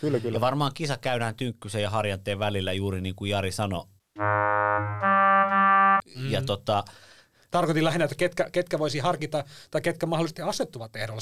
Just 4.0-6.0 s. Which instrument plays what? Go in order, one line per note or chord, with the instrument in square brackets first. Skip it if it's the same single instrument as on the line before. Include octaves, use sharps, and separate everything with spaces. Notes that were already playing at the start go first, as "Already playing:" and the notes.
[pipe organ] G#2
G3
G3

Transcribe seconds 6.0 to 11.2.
Mm. Ja tota, Tarkoitin lähinnä, että ketkä, ketkä voisi harkita tai ketkä mahdollisesti asettuvat ehdolla.